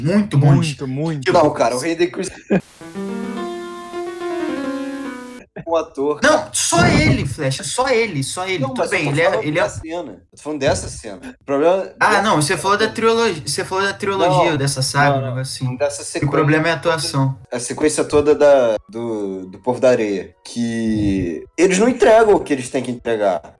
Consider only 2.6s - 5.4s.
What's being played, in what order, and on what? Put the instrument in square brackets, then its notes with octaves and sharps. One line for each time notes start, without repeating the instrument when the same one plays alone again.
[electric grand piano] E3
G3
A#3
B3
F4
F4
F#4
F4
E4
D#4
C4
C#4
C4
B3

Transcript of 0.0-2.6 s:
muito bons. Muito, muito. Tipo, Não, cara, o Hayden Christensen